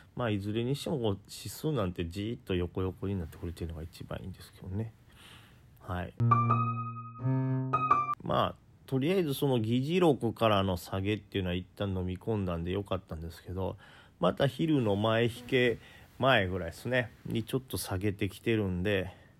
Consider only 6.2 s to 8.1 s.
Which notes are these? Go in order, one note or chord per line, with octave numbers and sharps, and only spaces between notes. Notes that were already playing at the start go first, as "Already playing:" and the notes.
Already playing: A#2
D6
D#6
C3
D#6
D6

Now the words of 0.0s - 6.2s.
まあいずれにしても指数なんてじーっと横横になってくれてるのが一番いいんですけどね。はい。